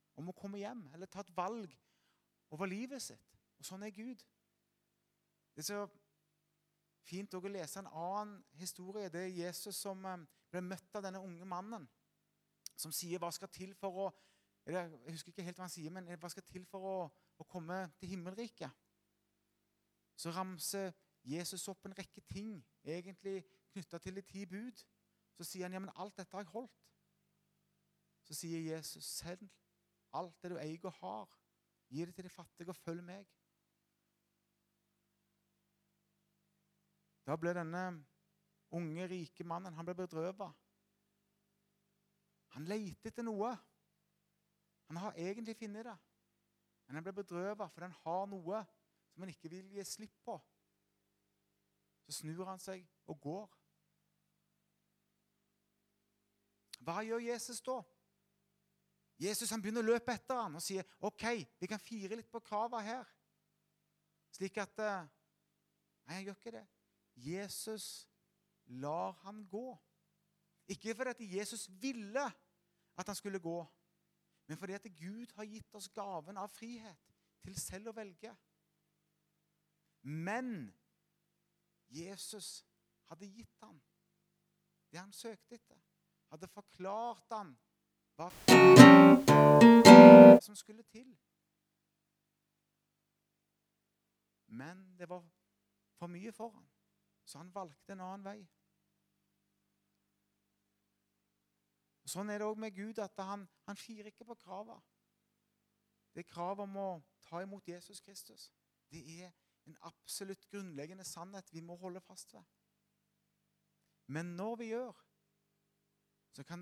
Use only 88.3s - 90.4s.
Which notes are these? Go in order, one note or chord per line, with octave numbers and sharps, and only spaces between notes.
F2 C#3 F#3 F#4
D3 F3 G3 G#3 C4 C#4
D2 D3
A#3
F3 G3 A#3 B3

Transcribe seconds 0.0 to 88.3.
om å komme hjem, eller ta et valg over livet sitt. Og sånn er Gud. Det er så fint å lese en annen historie. Det er Jesus som eh, ble møtt av denne unge mannen, som sier hva skal til for å Jeg husker ikke helt hva han sier, men hva skal til for å, å komme til himmelriket? Så ramser Jesus opp en rekke ting egentlig knytta til de ti bud. Så sier han ja, men alt dette har jeg holdt. Så sier Jesus selv alt det du eier og har, Gi det til de fattige, og følg meg. Da ble denne unge, rike mannen han ble bedrøvet. Han leter etter noe. Han har egentlig funnet det, men han ble bedrøvet fordi han har noe som han ikke vil gi slipp på. Så snur han seg og går. Hva gjør Jesus da? Jesus han begynner å løpe etter ham og sier ok, vi kan fire litt på kravene her. Slik at eh, Nei, han gjør ikke det. Jesus lar han gå. Ikke fordi at Jesus ville at han skulle gå, men fordi at Gud har gitt oss gaven av frihet til selv å velge. Men Jesus hadde gitt ham det han søkte etter. Hadde forklart ham hva